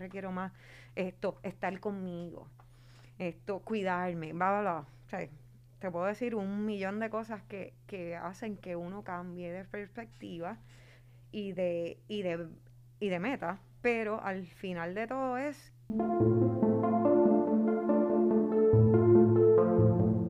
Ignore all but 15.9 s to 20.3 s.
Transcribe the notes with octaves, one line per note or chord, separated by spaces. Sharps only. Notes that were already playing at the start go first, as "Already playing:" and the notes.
Already playing: A3
F4
A2
C4
A3
F4
D4
A3
A3
F4
D4
A3
A3
A4
A2
F4
A3
A4
F3
A2
A2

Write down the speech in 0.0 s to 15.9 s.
requiero más esto, estar conmigo, esto, cuidarme, bla, bla, bla. O sea, te puedo decir un millón de cosas que, que hacen que uno cambie de perspectiva y de, y de, y de meta, pero al final de todo es